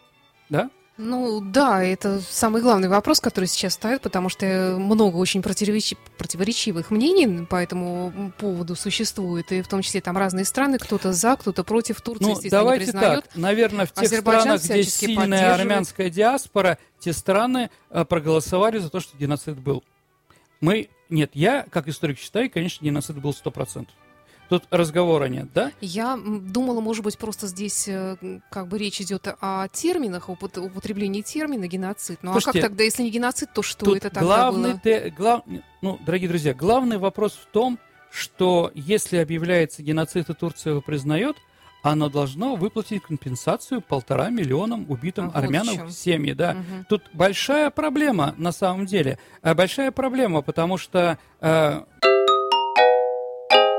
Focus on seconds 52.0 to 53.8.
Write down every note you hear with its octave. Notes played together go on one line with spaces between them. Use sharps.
G4 C5 E5 E6
D#6
A#5
B4 D#5 F#5 G#5
G#4 C5 D#5 G5 G#5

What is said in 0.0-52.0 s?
Да? Ну да, это самый главный вопрос, который сейчас стоит, потому что много очень противоречивых мнений по этому поводу существует, и в том числе там разные страны, кто-то за, кто-то против, Турции, ну, давайте не признает. так, наверное, в тех странах, где сильная армянская диаспора, те страны э, проголосовали за то, что геноцид был. Мы, нет, я, как историк считаю, конечно, геноцид был 100%. Тут разговора нет, да? Я думала, может быть, просто здесь э, как бы речь идет о терминах, употреблении термина геноцид. Ну Слушайте, а как тогда, если не геноцид, то что это тогда главный было? Те, глав, ну, дорогие друзья, главный вопрос в том, что если объявляется геноцид и Турция его признает, оно должно выплатить компенсацию полтора миллионам убитым а, армянам вот в семье. Да. Угу. Тут большая проблема на самом деле. Э, большая проблема, потому что э,